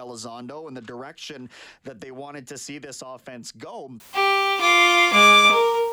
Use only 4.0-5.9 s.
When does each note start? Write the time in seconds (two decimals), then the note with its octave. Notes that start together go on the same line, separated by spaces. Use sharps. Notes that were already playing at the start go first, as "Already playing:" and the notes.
4.14 G4
4.61 F4 D6
5.11 G#3 D6
5.52 A#4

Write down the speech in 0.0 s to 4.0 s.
Elizondo and the direction that they wanted to see this offense go.